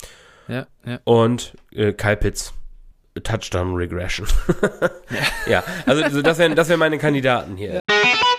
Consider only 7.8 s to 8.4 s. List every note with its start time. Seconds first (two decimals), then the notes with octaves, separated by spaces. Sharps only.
7.89 G#3
8.03 B3
8.13 A4
8.23 B4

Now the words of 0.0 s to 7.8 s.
Ja, ja. Und äh, Kyle Pitts, Touchdown Regression. ja. ja, also das wären das wär meine Kandidaten hier ja.